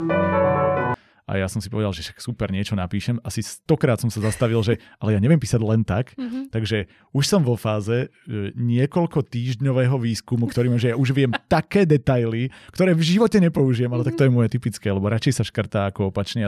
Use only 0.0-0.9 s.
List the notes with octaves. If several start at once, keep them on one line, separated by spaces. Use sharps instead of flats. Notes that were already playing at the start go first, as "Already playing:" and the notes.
Already playing: E3
F#2 B4 D5
A4 C#5
D3
A4 C#5
B2 B4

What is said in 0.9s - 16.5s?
A ja som si povedal, že však super, niečo napíšem. Asi stokrát som sa zastavil, že ale ja neviem písať len tak. Mm-hmm. Takže už som vo fáze e, niekoľko týždňového výskumu, ktorým že ja už viem také detaily, ktoré v živote nepoužijem, ale mm-hmm. tak to je moje typické, lebo radšej sa škrtá ako opačne.